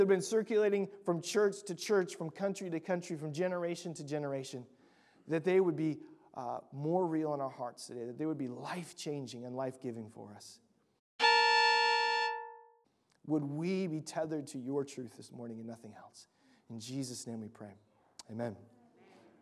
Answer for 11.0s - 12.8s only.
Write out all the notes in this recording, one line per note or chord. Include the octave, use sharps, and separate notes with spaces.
A#4 A5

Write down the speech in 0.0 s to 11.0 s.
that have been circulating from church to church, from country to country, from generation to generation, that they would be uh, more real in our hearts today, that they would be life changing and life giving for us.